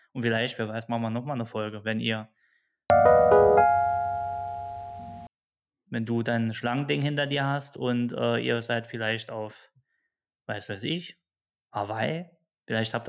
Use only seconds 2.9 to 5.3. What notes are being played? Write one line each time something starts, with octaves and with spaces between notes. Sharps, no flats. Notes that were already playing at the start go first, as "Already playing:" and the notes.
Already playing: D5 D#5 F5 F#5
B4 D#5
G#4 B4
F5 G#5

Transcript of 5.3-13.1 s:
wenn du dein Schlangending hinter dir hast und äh, ihr seid vielleicht auf, weiß weiß ich, Hawaii. Vielleicht habt